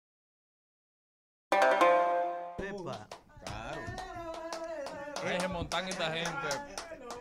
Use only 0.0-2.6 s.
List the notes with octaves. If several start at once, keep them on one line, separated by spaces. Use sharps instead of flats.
G3
C3
G3
F3